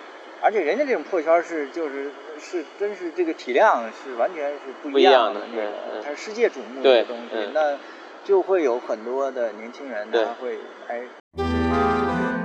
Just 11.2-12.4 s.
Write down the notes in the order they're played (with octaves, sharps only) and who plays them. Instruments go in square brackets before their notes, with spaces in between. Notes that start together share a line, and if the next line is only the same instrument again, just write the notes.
[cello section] E2 A3 B3 [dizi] G4
[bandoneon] F4 G#4
[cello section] F3 A3 B3 [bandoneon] B4 C5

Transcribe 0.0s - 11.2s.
而且人家这种破圈是就是是真是这个体量是完全是不一样的那个，它是世界瞩目的东西，那就会有很多的年轻人他会哎。